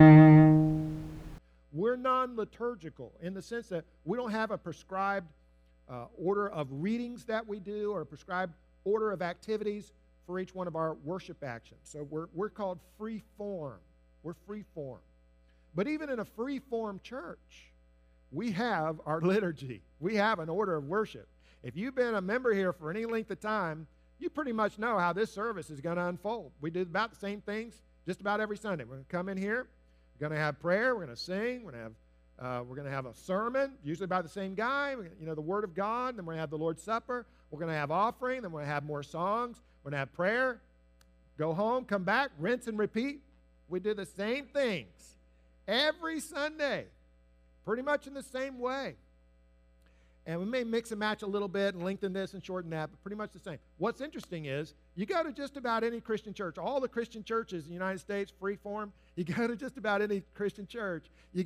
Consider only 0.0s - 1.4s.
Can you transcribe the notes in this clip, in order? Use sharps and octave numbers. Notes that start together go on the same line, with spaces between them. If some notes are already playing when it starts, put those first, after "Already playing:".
Already playing: D#3